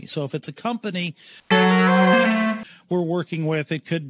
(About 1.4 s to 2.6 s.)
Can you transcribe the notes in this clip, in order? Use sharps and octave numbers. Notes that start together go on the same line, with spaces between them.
F#3 A4
A#4
C5
C5
A#3
A3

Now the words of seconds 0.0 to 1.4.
So if it's a company